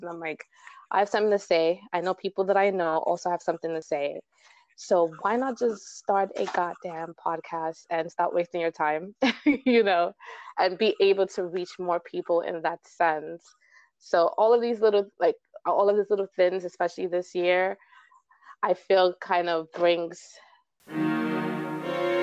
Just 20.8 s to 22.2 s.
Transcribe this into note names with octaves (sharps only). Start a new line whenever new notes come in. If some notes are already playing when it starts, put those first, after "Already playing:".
D#3 F#3 A#3
C4 F4 A#4 C#5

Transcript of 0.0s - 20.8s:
And I'm like, I have something to say. I know people that I know also have something to say. So why not just start a goddamn podcast and stop wasting your time, you know, and be able to reach more people in that sense. So all of these little like all of these little things, especially this year, I feel kind of brings